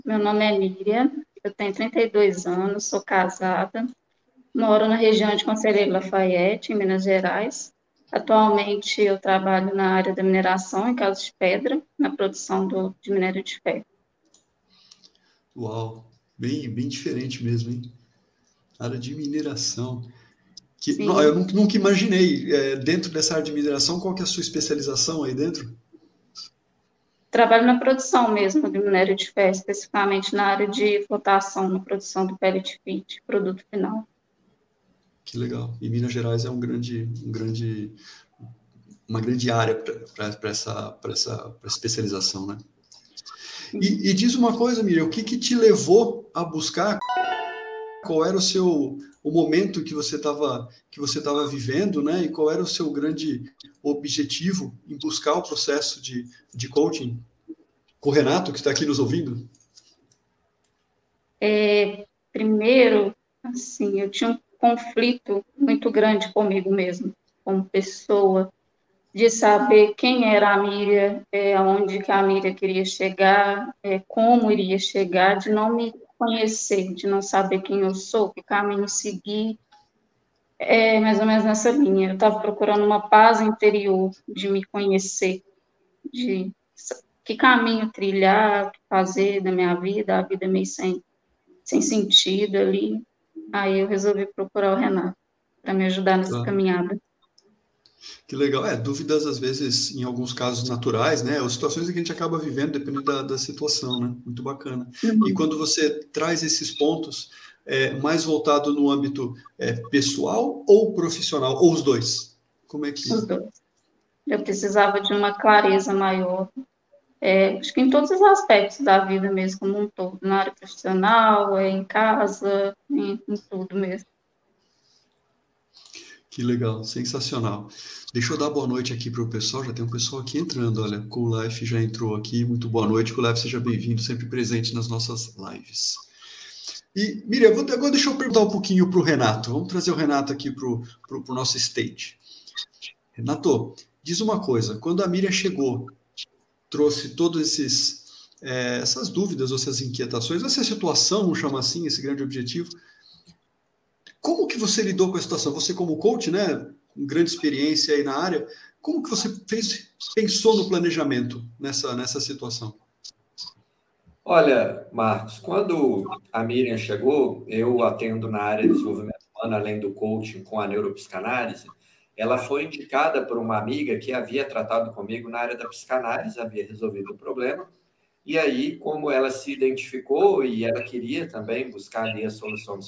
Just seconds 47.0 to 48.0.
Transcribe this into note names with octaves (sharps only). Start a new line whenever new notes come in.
B5
F#5
F#4
F5
A4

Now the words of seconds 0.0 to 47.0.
Meu nome é Miriam, eu tenho 32 anos, sou casada, moro na região de Conselheiro Lafayette, em Minas Gerais. Atualmente eu trabalho na área da mineração em Casa de Pedra, na produção do, de minério de ferro. Uau, bem, bem diferente mesmo, hein? Área de mineração. Que, não, eu nunca, nunca imaginei, é, dentro dessa área de mineração, qual que é a sua especialização aí dentro? Trabalho na produção mesmo de minério de ferro, especificamente na área de flotação, na produção do pellet fit, produto final. Que legal. E Minas Gerais é um grande, um grande, uma grande área para essa, essa especialização, né? E, e, diz uma coisa, Miriam, o que, que te levou a buscar?